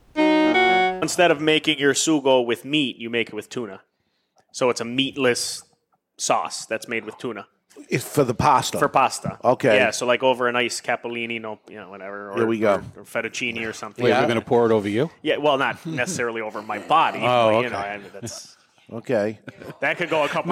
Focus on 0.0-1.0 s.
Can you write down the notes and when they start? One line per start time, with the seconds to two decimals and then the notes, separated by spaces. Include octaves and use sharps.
0.18 F#3 D#4
0.43 A#2
0.55 F#4
0.67 F#3